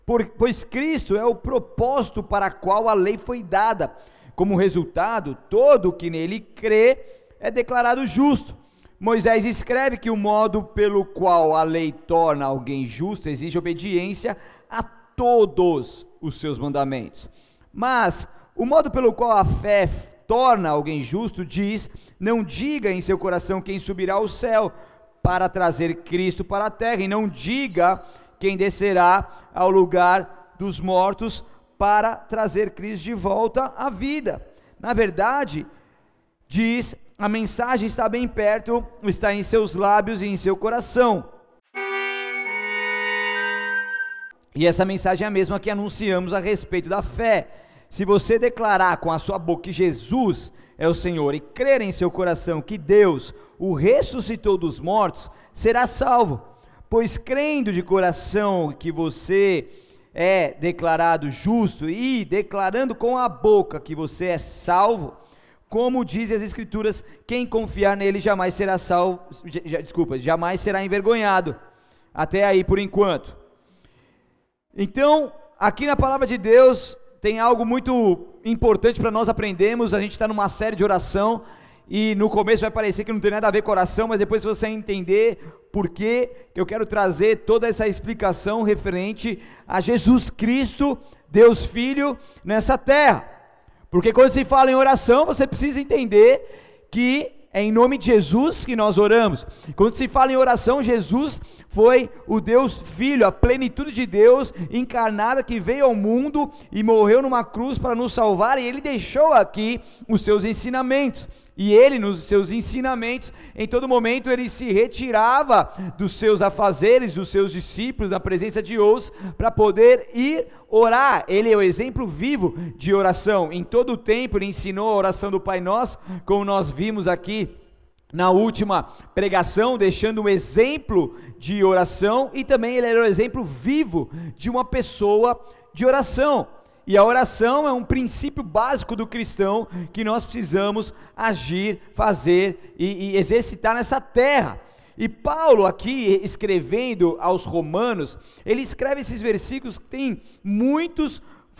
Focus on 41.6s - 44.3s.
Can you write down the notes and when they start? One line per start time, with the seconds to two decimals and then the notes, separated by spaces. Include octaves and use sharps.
41.75 B3 G4 C#7
42.46 G#3 B4 A#5
43.35 G6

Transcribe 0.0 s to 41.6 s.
pois Cristo é o propósito para qual a lei foi dada. Como resultado, todo o que nele crê é declarado justo. Moisés escreve que o modo pelo qual a lei torna alguém justo exige obediência a todos os seus mandamentos. Mas o modo pelo qual a fé torna alguém justo diz: não diga em seu coração quem subirá ao céu para trazer Cristo para a terra, e não diga quem descerá ao lugar dos mortos para trazer Cristo de volta à vida. Na verdade, diz: a mensagem está bem perto, está em seus lábios e em seu coração.